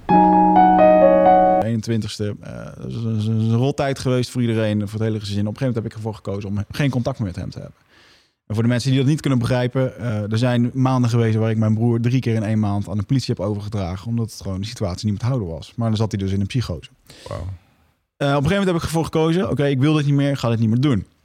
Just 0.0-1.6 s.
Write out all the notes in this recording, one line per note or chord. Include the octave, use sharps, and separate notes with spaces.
F#3 D#4 G#5
G#5
F#5
D#5
C#5
F#5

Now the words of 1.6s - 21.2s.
21ste. Eh, dat is een, roltijd geweest voor iedereen, voor het hele gezin. Op een gegeven moment heb ik ervoor gekozen om geen contact meer met hem te hebben. En voor de mensen die dat niet kunnen begrijpen, eh, er zijn maanden geweest waar ik mijn broer drie keer in één maand aan de politie heb overgedragen. Omdat het gewoon de situatie niet meer te houden was. Maar dan zat hij dus in een psychose. Eh, op een gegeven moment heb ik ervoor gekozen, oké, ik wil dit niet meer, ik ga dit niet meer doen.